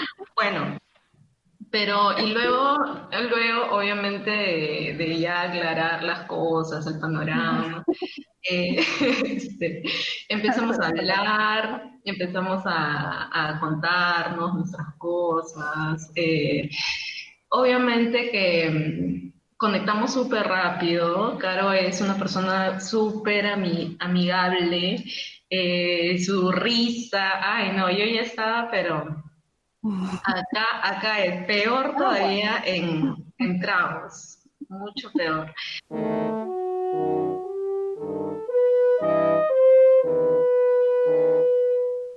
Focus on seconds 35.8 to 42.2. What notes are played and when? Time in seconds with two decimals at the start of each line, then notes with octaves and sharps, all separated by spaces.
35.91 E2 C3 D#3 A3
36.42 F#4
36.94 F#2 D#3
37.44 G4
37.96 G2 D#3 A4
38.48 B4
38.98 G2 E3 D#5
39.50 C5
40.01 E2 C3 D#3 B4
41.04 E2 D#3